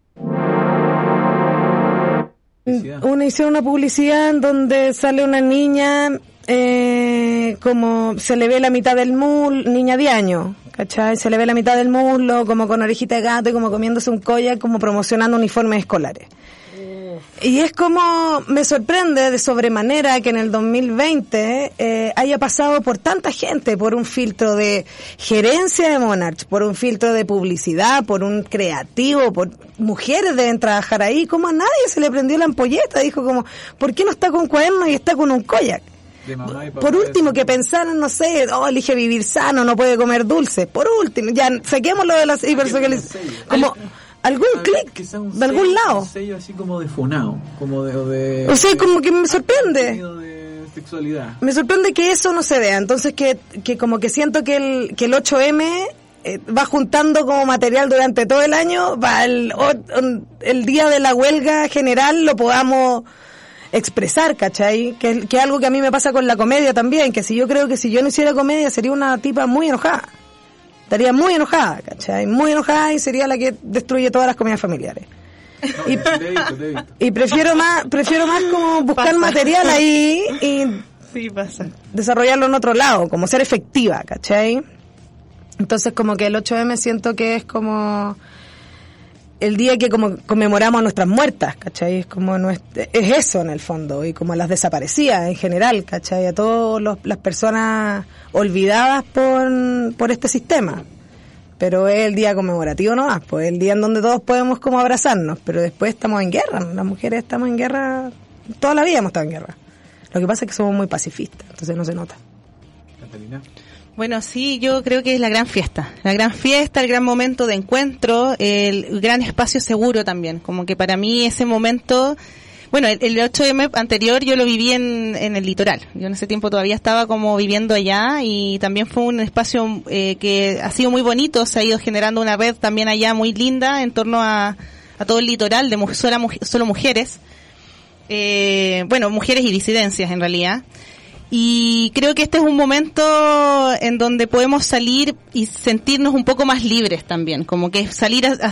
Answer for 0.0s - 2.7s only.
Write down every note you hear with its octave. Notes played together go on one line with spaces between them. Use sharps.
D#3 F3 F#3 A3 A#3 C4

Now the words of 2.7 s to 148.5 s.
una hicieron una publicidad en donde sale una niña eh, como se le ve la mitad del muslo, niña de año, ¿cachai? Se le ve la mitad del muslo, como con orejita de gato y como comiéndose un collar, como promocionando uniformes escolares. Y es como, me sorprende de sobremanera que en el 2020 eh, haya pasado por tanta gente, por un filtro de gerencia de Monarch, por un filtro de publicidad, por un creativo, por mujeres deben trabajar ahí, como a nadie se le prendió la ampolleta, dijo como, ¿por qué no está con cuaderno y está con un papá Por último, que pensaran, no sé, oh, elige vivir sano, no puede comer dulce. Por último, ya saquemos lo de las hipersexualizaciones. Como algún clic de algún lado. Un sello así como de funao, como de... O, de, O sea, como que me sorprende. de sexualidad. Me sorprende que eso no se vea. Entonces, que, que como que siento que el, que el 8M eh, va juntando como material durante todo el año, va el, el día de la huelga general lo podamos expresar, ¿cachai? Que, que algo que a mí me pasa con la comedia también, que si yo creo que si yo no hiciera comedia sería una tipa muy enojada. Estaría muy enojada, ¿cachai? Muy enojada y sería la que destruye todas las comedias familiares. No, te he visto, te he visto. Y prefiero más, prefiero más como buscar Pasa. material ahí y Sí, pasa. desarrollarlo en otro lado, como ser efectiva, ¿cachai? Entonces como que el 8M siento que es como el día que como conmemoramos a nuestras muertas, ¿cachai? Es como nuestra, es eso en el fondo, y como a las desaparecidas en general, ¿cachai? A todas las personas olvidadas por, por este sistema. Pero es el día conmemorativo nomás, pues es el día en donde todos podemos como abrazarnos, pero después estamos en guerra, las mujeres estamos en guerra, toda la vida hemos estado en guerra. Lo que pasa es que somos muy pacifistas, entonces no se nota. Catalina. Bueno, sí, yo creo que es la gran fiesta. La gran fiesta, el gran momento de encuentro, el gran espacio seguro también. Como que para mí ese momento, bueno, el, el 8M anterior yo lo viví en, el litoral. Yo en ese tiempo todavía estaba como viviendo allá y también fue un espacio eh, que ha sido muy bonito. Se ha ido generando una red también allá muy linda en torno a, todo el litoral de muj- solo mujeres. Eh, bueno, mujeres y disidencias en realidad. Y creo que este es un momento en donde podemos salir y sentirnos un poco más libres también, como que salir a,